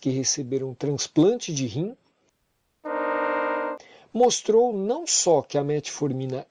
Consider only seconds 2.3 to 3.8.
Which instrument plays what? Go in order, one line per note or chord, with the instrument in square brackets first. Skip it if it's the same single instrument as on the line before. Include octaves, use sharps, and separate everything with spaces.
[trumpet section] B3 D4 D#4 A#4 C5